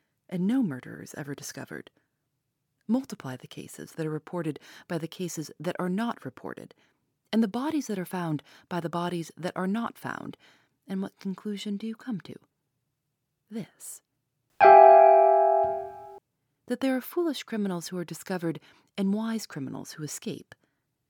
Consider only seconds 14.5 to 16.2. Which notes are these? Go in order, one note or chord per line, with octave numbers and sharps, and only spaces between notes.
G4 E5 F5 G5 G#5